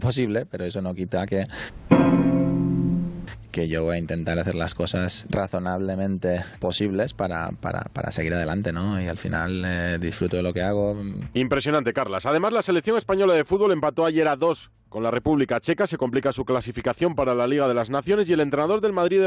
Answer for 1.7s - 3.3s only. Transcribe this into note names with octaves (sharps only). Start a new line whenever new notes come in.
C2 F3 C4 C#4 E5 A#5